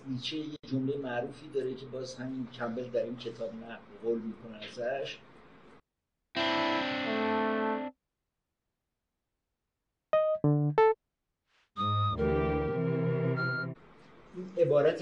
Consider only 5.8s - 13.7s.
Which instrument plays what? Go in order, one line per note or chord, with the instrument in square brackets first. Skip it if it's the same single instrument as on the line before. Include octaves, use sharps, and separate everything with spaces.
[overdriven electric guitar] C4 D4 [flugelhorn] E4
[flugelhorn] A3
[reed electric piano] D#5
D3
A4
[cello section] G#2 [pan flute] D#6
[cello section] D2 E3 G4 [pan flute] A#4
[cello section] C3 E3
[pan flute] F6